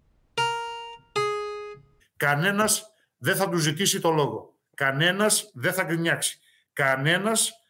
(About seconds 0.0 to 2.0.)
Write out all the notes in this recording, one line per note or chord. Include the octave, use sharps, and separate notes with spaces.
A#4
G#4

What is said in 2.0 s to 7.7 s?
κανένας δεν θα του ζητήσει το λόγο. Κανένας δεν θα γκρινιάξει. Κανένας